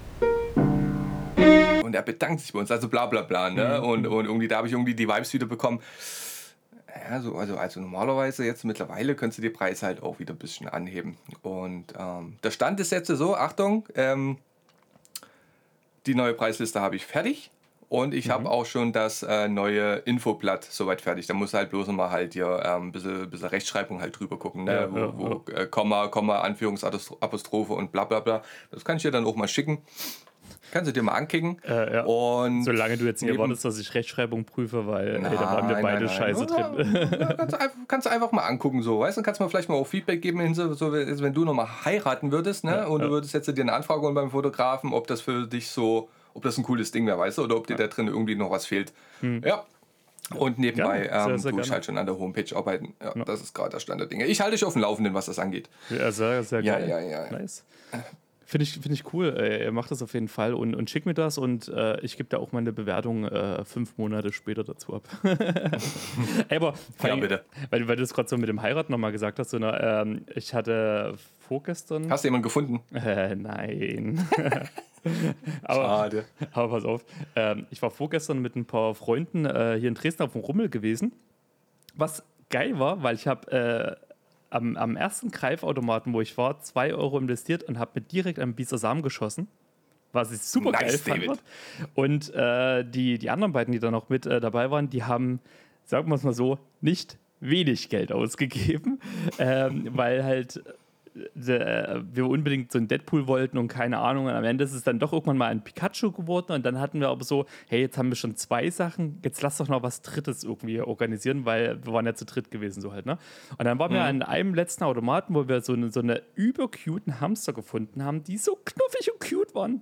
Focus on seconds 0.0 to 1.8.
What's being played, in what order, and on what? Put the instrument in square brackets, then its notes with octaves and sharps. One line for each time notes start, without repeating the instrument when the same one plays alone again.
[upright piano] A#4
C2 D3
[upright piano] F#3 [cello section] D#4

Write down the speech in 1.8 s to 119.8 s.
Und er bedankt sich bei uns. Also bla bla bla. Ne? Und, und irgendwie, da habe ich irgendwie die Vibes wieder bekommen. Ja, so, also, also normalerweise jetzt mittlerweile könntest du die Preise halt auch wieder ein bisschen anheben. Und ähm, der Stand ist jetzt so, Achtung, ähm, die neue Preisliste habe ich fertig. Und ich habe auch schon das äh, neue Infoblatt soweit fertig. Da muss halt bloß noch mal halt hier ähm, ein bisschen, bisschen Rechtschreibung halt drüber gucken, ne? Ja, wo, ja, wo Äh, Komma, Komma, Anführungsapostrophe und bla bla bla. Das kann ich dir dann auch mal schicken. Kannst du dir mal ankicken. Äh, ja. Und Solange du jetzt nicht erwartest, dass ich Rechtschreibung prüfe, weil ey, da waren wir Nein, beide nein, nein. scheiße drin. ja, kannst, du einfach, kannst du einfach mal angucken, so, weißt du? Kannst du mir vielleicht mal auch Feedback geben, so, wenn du nochmal heiraten würdest, ne? Ja, und du würdest jetzt dir eine Anfrage holen beim Fotografen, ob das für dich so, ob das ein cooles Ding wäre, weißt du? Oder ob dir da drin irgendwie noch was fehlt. Hm. Ja. Und nebenbei Gerne. Sehr, ähm, sehr tue ich halt schon an der Homepage arbeiten. Ja, Das ist gerade der Stand der Dinge. Ich halte dich auf dem Laufenden, was das angeht. Ja, sehr, sehr geil. ja, ja, ja. Nice. Finde ich, find ich cool. Äh, Er macht das auf jeden Fall und, und schick mir das und äh, ich gebe da auch meine Bewertung äh, fünf Monate später dazu ab. Ey, aber Ja, allem, bitte. Weil, weil du es gerade so mit dem Heiraten nochmal gesagt hast, so, ne, ähm, ich hatte vorgestern. Hast du jemanden gefunden? Äh, nein. aber, Schade. aber pass auf, ähm, ich war vorgestern mit ein paar Freunden äh, hier in Dresden auf dem Rummel gewesen. Was geil war, weil ich habe äh, am, am ersten Greifautomaten, wo ich war, 2 Euro investiert und habe mir direkt einen Bieser Samen geschossen. Was ich super geil Nice, fand. David. Und äh, die, die anderen beiden, die da noch mit äh, dabei waren, die haben, sagen wir es mal so, nicht wenig Geld ausgegeben, ähm, weil halt wir unbedingt so ein Deadpool wollten und keine Ahnung. Und am Ende ist es dann doch irgendwann mal ein Pikachu geworden. Und dann hatten wir aber so, hey, jetzt haben wir schon zwei Sachen, jetzt lass doch noch was Drittes irgendwie organisieren, weil wir waren ja zu dritt gewesen, so halt, ne? Und dann waren wir an einem letzten Automaten, wo wir so eine, so eine übercuten Hamster gefunden haben, die so knuffig und cute waren.